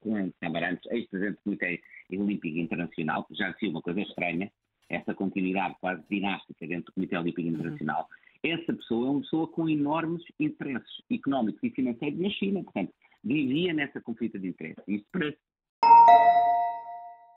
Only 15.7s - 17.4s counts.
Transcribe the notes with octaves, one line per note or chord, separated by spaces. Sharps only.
A#5
F5